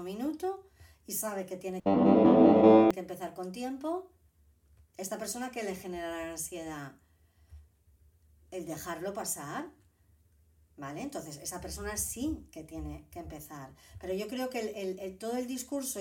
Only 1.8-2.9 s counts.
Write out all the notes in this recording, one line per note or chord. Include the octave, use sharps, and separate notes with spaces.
G2
E2
G2
A2
E2
A2
G2
A2
A2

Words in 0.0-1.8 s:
minuto y sabe que tiene